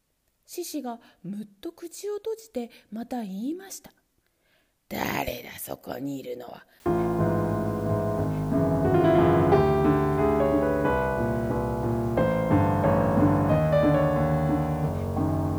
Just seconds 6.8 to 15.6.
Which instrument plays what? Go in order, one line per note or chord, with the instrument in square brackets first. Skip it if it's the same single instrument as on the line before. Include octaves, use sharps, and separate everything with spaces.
[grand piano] A1 F4
G#2 E3
A1
G#2 E3
G#1
F#2 C#3 E3
G#1 F#4
F4
E4
F#2 C#3 E3 F4
D2 G4
D3
D2 G#4
C#5
D3
B4
C2 B4
A#2
C2 B4
A#2
A1 C5
G2 D3
A1 C#5
G2 D3
D#2 D#5
D5
D3
C#5
D#2
D3
F#1
F#2 D#3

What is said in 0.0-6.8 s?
獅子がむっと口を閉じてまた言いました。誰だそこにいるのは。